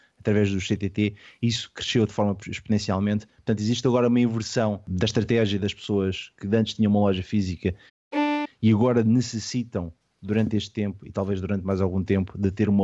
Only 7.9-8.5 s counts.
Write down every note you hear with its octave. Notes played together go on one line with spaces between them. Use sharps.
D4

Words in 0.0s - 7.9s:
através do CTT, isso cresceu de forma exponencialmente. Portanto, existe agora uma inversão da estratégia das pessoas que antes tinham uma loja física